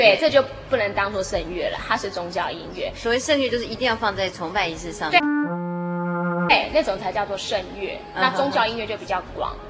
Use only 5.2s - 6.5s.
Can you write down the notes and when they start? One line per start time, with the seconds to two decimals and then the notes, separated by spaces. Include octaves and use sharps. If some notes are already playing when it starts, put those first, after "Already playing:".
Already playing: D4
5.45 F3